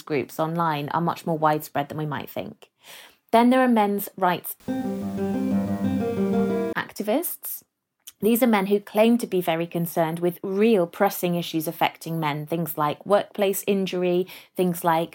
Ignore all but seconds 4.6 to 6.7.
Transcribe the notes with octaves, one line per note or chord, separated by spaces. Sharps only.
C4
G3
G2
G3
C4
G2
G2
C4
A#3
G3
A#3
E4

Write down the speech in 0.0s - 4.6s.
groups online are much more widespread than we might think. Then there are men's rights